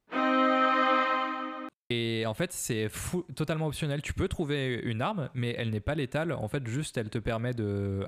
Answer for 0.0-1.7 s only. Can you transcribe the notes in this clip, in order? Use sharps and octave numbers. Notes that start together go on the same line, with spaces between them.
C4 D#4 D#5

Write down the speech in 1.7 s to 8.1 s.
Et en fait, c'est totalement optionnel. Tu peux trouver une arme, mais elle n'est pas létale. En fait, juste, elle te permet de.